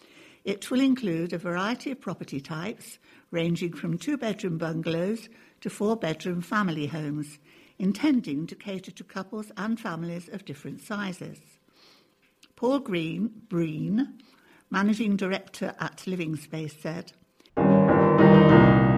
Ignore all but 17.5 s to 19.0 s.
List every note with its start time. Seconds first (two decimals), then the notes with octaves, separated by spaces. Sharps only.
17.57 G#1 G2 D#3 C#4
17.88 G1 G2 D#3
18.18 G1 G2 D#3 D#4
18.34 D#4
18.49 C2 A#2 D#4